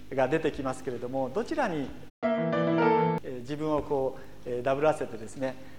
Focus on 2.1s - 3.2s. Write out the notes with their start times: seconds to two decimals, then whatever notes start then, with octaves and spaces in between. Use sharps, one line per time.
2.23 A#3 E5
2.38 E3
2.52 E3 D5
2.67 E4
2.78 A#4
2.82 A#3 A4
2.97 E3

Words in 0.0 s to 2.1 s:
が出てきますけれどもどちらに